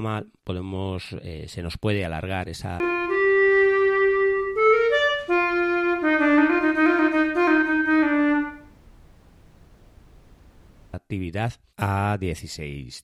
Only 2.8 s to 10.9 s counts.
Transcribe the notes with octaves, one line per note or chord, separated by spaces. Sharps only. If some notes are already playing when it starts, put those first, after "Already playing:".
Already playing: F4
G4
A4
A#4
D5
F4
D#4
D4
D#4
F4
D#4
D#4
F4
D#4
D#4
F4
D#4
D#4
D#4
D4